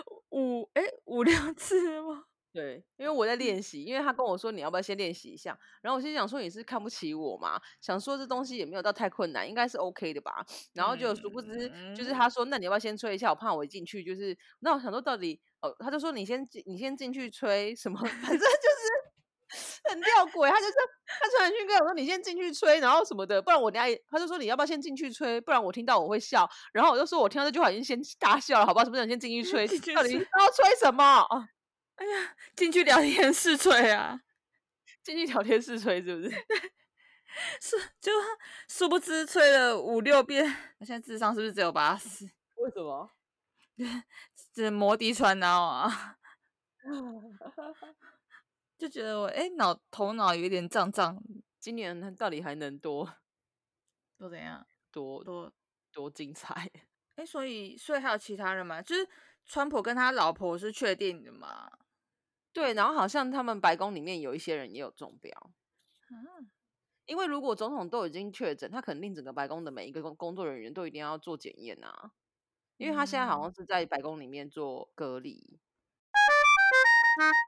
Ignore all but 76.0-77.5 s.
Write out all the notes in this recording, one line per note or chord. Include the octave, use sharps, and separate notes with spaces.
G#5
D5
D6
G5
C5
A#5
A#5
D#4
A#5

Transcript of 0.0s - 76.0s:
五哎五六次了吗？对，因为我在练习，因为他跟我说你要不要先练习一下，然后我心想说你是看不起我嘛，想说这东西也没有到太困难，应该是 OK 的吧。然后就殊不知，就是嗯他说那你要不要先吹一下？我怕我一进去就是，那我想说到底哦，他就说你先进你先进去吹什么，反正就是 很吊诡。他就是他传讯跟我说你先进去吹，然后什么的，不然我等下也他就说你要不要先进去吹，不然我听到我会笑。然后我就说我听到这句话已经先大笑了，好不好？是不是想先进去 吹？进去到底吹要吹什么？进去聊天室吹啊，进去聊天室吹是不是？是就殊不知吹了五六遍，我现在智商是不是只有八十？为什么？这摩的传脑啊，就觉得我哎脑头脑有点胀胀，今年到底还能多都怎样？多多多精彩？哎，所以所以还有其他人吗？就是川普跟他老婆是确定的吗？对，然后好像他们白宫里面有一些人也有中标，啊，因为如果总统都已经确诊，他肯定整个白宫的每一个工工作人员都一定要做检验啊，因为他现在好嗯。像是在白宫里面做隔离，